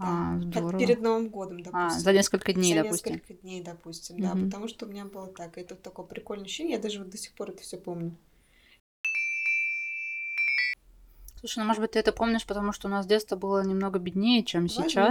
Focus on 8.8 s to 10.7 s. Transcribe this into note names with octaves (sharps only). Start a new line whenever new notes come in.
E7
D7
D7
D7
C#7
B6